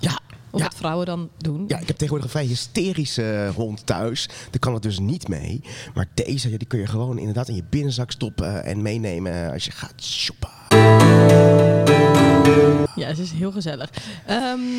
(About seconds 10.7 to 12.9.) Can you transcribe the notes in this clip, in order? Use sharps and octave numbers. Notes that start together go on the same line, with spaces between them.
A2 E4 G4
E3 D4 F#4
E3
E3
D3 E4 G4
F#2 E4 G4
D3